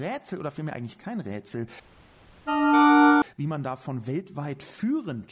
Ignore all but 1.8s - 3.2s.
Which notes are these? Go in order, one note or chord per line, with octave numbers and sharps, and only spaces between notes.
D4 D#5 F6
A#4 F#5 D6